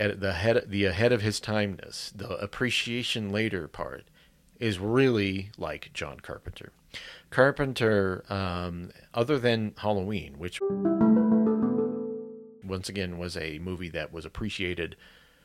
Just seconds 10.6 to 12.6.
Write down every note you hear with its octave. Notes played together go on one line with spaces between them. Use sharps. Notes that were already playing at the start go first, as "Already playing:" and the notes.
Already playing: G4
G3
E4
A3
B4
A3
A4
B3
A4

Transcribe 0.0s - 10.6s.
the head the ahead of his timeness, the appreciation later part, is really like John Carpenter. Carpenter, um, other than Halloween, which